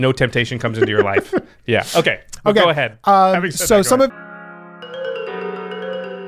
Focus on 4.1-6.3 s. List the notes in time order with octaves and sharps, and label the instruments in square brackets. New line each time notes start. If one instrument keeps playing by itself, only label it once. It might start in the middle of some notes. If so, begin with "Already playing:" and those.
Already playing: [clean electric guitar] F3 G#3 C#4
[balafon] B4
C5
A#4
A4
[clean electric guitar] F#3 B3 D#4 [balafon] G4
[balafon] G#4
A4
B4
C5
B4
G4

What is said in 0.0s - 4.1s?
no temptation comes into your life. Yeah. Okay. But Okay. Go ahead. Um, so that, go some ahead.